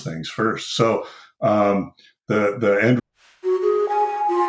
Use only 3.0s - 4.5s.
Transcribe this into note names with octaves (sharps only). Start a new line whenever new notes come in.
F#4
G#4
G#5
F4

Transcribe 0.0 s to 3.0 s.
things first? So um, the the end